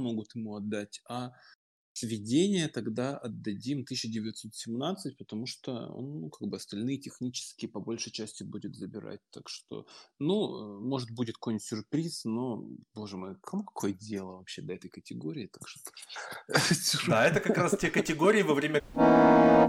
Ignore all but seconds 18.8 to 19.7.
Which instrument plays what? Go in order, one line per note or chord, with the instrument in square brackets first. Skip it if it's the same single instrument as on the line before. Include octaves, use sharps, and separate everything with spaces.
[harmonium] E3 A#3 B3 C#4 D#4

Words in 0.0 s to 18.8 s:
могут ему отдать, а сведение тогда отдадим 1917, потому что он, ну, как бы остальные технически по большей части будет забирать. Так что, ну, может, будет какой-нибудь сюрприз, но, боже мой, кому какое дело вообще до этой категории? Так что... Да, это как раз те категории, во время